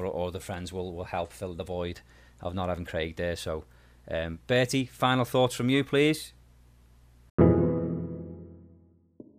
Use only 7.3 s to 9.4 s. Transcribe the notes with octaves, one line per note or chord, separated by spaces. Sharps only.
F2 G#2 B2 E3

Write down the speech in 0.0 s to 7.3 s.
our other friends will will help fill the void of not having Craig there. So, um, Bertie, final thoughts from you, please.